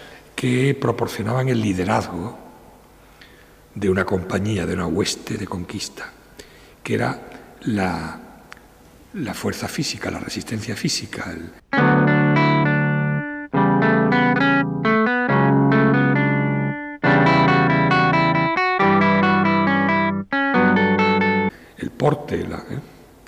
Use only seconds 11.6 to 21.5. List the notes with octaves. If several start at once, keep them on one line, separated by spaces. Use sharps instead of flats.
C#4
D2 D3 F#3 B3
D4
E4
D4
E2 C#3 G3
A3
B3
B3
C#4
A3
B3
C#2 C#3 F#3 C#4
A3
B3
D4
E2 C#3 G3 D4
E4
F#4
E4
F#4
E4
E4
F#4
G2 E3 G3 G4
E4
F#4
E4
C#4
E4
C#4
G2 F#3 B3
A4
A4
A4